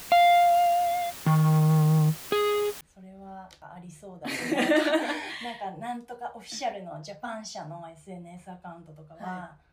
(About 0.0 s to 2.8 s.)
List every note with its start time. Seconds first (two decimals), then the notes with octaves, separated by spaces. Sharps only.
0.12 F5
1.26 D#3
2.32 G#4